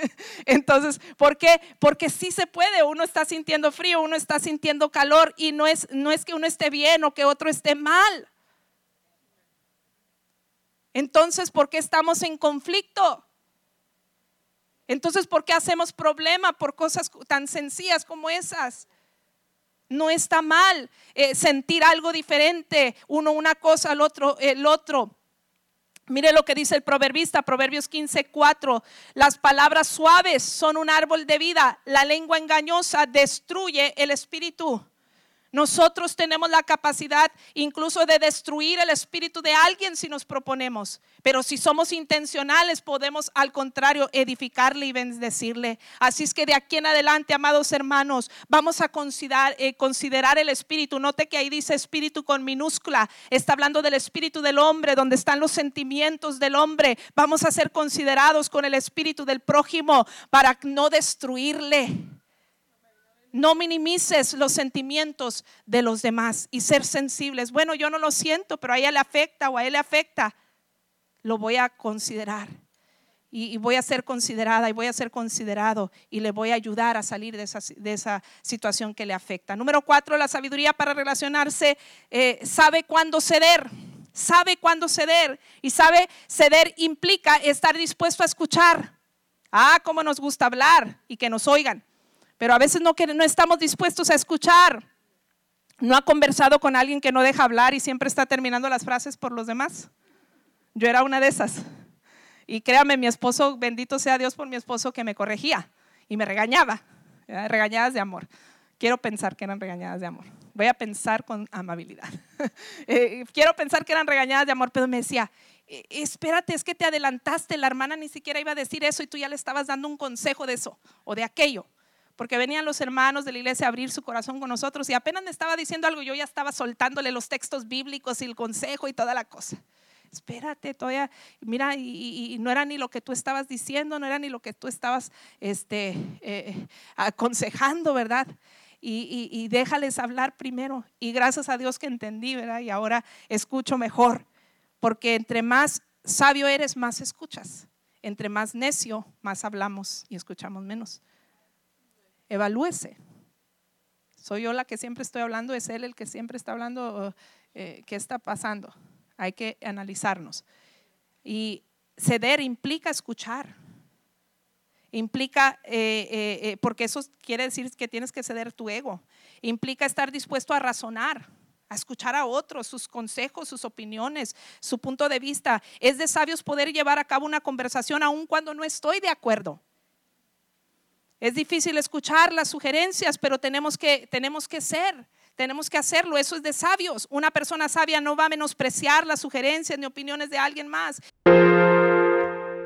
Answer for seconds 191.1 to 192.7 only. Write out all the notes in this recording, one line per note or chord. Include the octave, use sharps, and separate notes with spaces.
F3 F4 G#4 A#4 C5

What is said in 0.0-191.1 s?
Entonces, ¿por qué? Porque sí se puede, uno está sintiendo frío, uno está sintiendo calor y no es, no es que uno esté bien o que otro esté mal. Entonces, ¿por qué estamos en conflicto? Entonces, ¿por qué hacemos problema por cosas tan sencillas como esas? No está mal eh, sentir algo diferente, uno una cosa, el otro el otro. Mire lo que dice el proverbista, Proverbios 15, 4. Las palabras suaves son un árbol de vida, la lengua engañosa destruye el espíritu. Nosotros tenemos la capacidad incluso de destruir el espíritu de alguien si nos proponemos, pero si somos intencionales podemos al contrario edificarle y bendecirle. Así es que de aquí en adelante, amados hermanos, vamos a considerar, eh, considerar el espíritu. Note que ahí dice espíritu con minúscula, está hablando del espíritu del hombre, donde están los sentimientos del hombre. Vamos a ser considerados con el espíritu del prójimo para no destruirle. No minimices los sentimientos de los demás y ser sensibles. Bueno, yo no lo siento, pero a ella le afecta o a él le afecta. Lo voy a considerar y, voy a ser considerada y voy a ser considerado y le voy a ayudar a salir de esa, situación que le afecta. Número cuatro, la sabiduría para relacionarse eh, sabe cuándo ceder. Sabe cuándo ceder y sabe ceder implica estar dispuesto a escuchar. Ah, cómo nos gusta hablar y que nos oigan pero a veces no, no estamos dispuestos a escuchar. ¿No ha conversado con alguien que no deja hablar y siempre está terminando las frases por los demás? Yo era una de esas. Y créame, mi esposo, bendito sea Dios por mi esposo que me corregía y me regañaba. Regañadas de amor. Quiero pensar que eran regañadas de amor. Voy a pensar con amabilidad. Eh, quiero pensar que eran regañadas de amor, pero me decía, eh, espérate, es que te adelantaste, la hermana ni siquiera iba a decir eso y tú ya le estabas dando un consejo de eso o de aquello porque venían los hermanos de la iglesia a abrir su corazón con nosotros y apenas me estaba diciendo algo, yo ya estaba soltándole los textos bíblicos y el consejo y toda la cosa. Espérate, todavía, mira, y, no era ni lo que tú estabas diciendo, no era ni lo que tú estabas este, eh, aconsejando, ¿verdad? y, déjales hablar primero. Y gracias a Dios que entendí, ¿verdad? Y ahora escucho mejor, porque entre más sabio eres, más escuchas. Entre más necio, más hablamos y escuchamos menos. Evalúese. Soy yo la que siempre estoy hablando, es él el que siempre está hablando, eh, ¿qué está pasando? Hay que analizarnos. Y ceder implica escuchar. Implica, eh, eh, porque eso quiere decir que tienes que ceder tu ego. Implica estar dispuesto a razonar, a escuchar a otros, sus consejos, sus opiniones, su punto de vista. Es de sabios poder llevar a cabo una conversación aun cuando no estoy de acuerdo. Es difícil escuchar las sugerencias, pero tenemos que, tenemos que ser, tenemos que hacerlo. Eso es de sabios. Una persona sabia no va a menospreciar las sugerencias ni opiniones de alguien más.